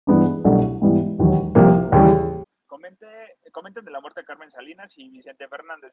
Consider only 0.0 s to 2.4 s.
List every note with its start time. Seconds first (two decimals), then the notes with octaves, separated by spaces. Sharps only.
0.07 G2 E3 G#3 B3 D4
0.44 C2 B2 F#3 A3 D4
0.82 G#2 E3 G3 B3
1.18 E1 D#2 D#3 F#3
1.55 C2 C3 F3 A#3
1.92 D#2 C#3 E3 G3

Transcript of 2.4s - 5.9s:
comente, comenten de la muerte de Carmen Salinas y Vicente Fernández.